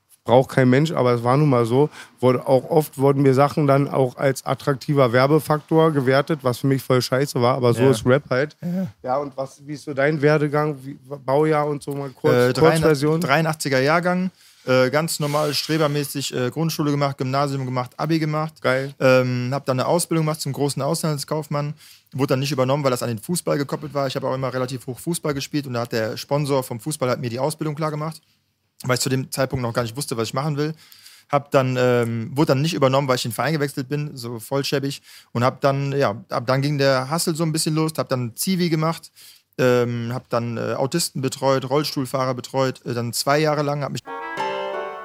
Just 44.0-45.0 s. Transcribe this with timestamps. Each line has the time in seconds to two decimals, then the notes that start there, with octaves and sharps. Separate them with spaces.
44.07 C#4 A#4 G5 D6
44.21 E4
44.37 G3 C5 A5
44.73 A3 F#4 F#5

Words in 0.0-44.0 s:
Braucht kein Mensch, aber es war nun mal so. Wurde auch oft wurden mir Sachen dann auch als attraktiver Werbefaktor gewertet, was für mich voll scheiße war, aber so Ja. ist Rap halt. Ja, und was, wie ist so dein Werdegang, wie, Baujahr und so mal kurz, Äh, Kurzversion? 83er Jahrgang, äh, ganz normal strebermäßig äh, Grundschule gemacht, Gymnasium gemacht, Abi gemacht. Geil. Ähm, hab dann eine Ausbildung gemacht zum großen Auslandskaufmann. Wurde dann nicht übernommen, weil das an den Fußball gekoppelt war. Ich habe auch immer relativ hoch Fußball gespielt und da hat der Sponsor vom Fußball hat mir die Ausbildung klar gemacht, weil ich zu dem Zeitpunkt noch gar nicht wusste, was ich machen will. Hab dann, ähm, wurde dann nicht übernommen, weil ich in den Verein gewechselt bin, so vollschäbig. Und hab dann, ja, ab dann ging der Hassel so ein bisschen los, hab dann Zivi gemacht, ähm, habe dann äh, Autisten betreut, Rollstuhlfahrer betreut, äh, dann zwei Jahre lang, habe mich